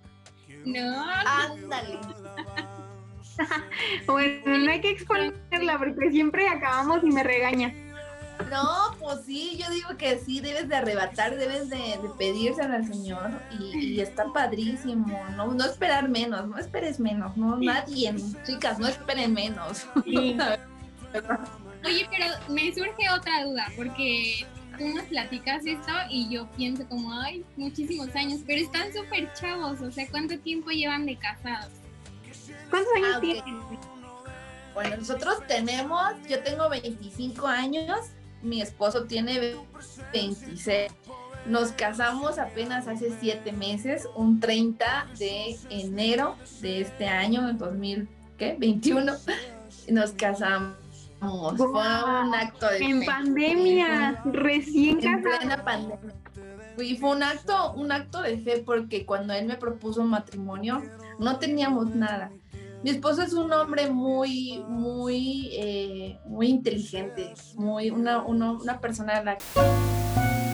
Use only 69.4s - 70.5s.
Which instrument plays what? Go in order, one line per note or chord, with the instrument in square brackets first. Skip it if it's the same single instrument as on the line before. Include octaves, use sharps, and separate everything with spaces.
[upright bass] G#1 [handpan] B3 [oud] D4 F4 C#5
[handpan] A#2 C4 F#5